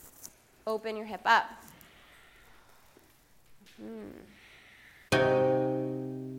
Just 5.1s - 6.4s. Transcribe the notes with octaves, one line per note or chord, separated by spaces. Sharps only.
C3 D#4 F#4 G5 G#5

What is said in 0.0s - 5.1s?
Open your hip up. Hmm.